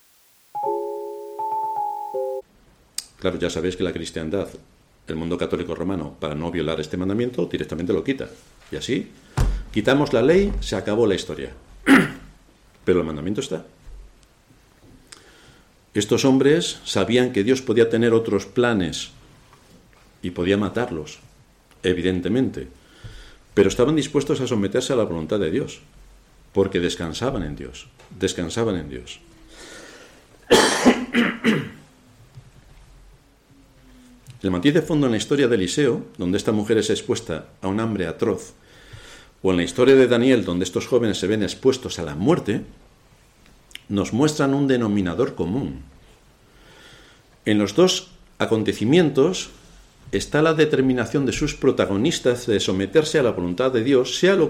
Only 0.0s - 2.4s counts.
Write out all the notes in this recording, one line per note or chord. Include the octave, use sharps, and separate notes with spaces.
G#5
F4 G#4 C#5 A5
A5
A5
A5
G#5
G4 C5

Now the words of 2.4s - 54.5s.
Claro, ya sabéis que la cristiandad, el mundo católico romano, para no violar este mandamiento, directamente lo quita. Y así, quitamos la ley, se acabó la historia. Pero el mandamiento está. Estos hombres sabían que Dios podía tener otros planes y podía matarlos, evidentemente, pero estaban dispuestos a someterse a la voluntad de Dios, porque descansaban en Dios, descansaban en Dios. El matiz de fondo en la historia de Eliseo, donde esta mujer es expuesta a un hambre atroz, o en la historia de Daniel, donde estos jóvenes se ven expuestos a la muerte, nos muestran un denominador común. En los dos acontecimientos está la determinación de sus protagonistas de someterse a la voluntad de Dios, sea lo